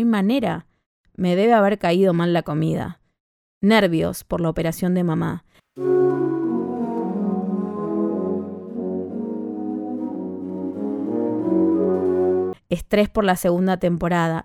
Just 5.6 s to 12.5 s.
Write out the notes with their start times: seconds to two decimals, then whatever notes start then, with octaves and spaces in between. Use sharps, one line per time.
5.77 C#3 F#4
6.10 E4
6.43 F#2 B3
6.51 A#3
6.58 B3
6.76 E2 A#3
6.98 F#3
7.10 F#2 G#3
7.32 F#3
7.42 F#2 G#3
7.75 E2
8.09 F#2
8.68 B3
8.74 F#2 A#3
9.08 G#2 A#3
9.41 B3
9.98 D#4
10.07 F#2 C#4
10.41 F#2 C#4
10.49 D#4
10.58 C#4
10.74 G#2 C#4
11.06 A#2 D#4
11.39 F#2 E4
11.72 F#2 G#4
11.84 F#4
11.95 F#4
12.06 F#4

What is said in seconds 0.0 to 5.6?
hay manera. Me debe haber caído mal la comida. Nervios por la operación de mamá.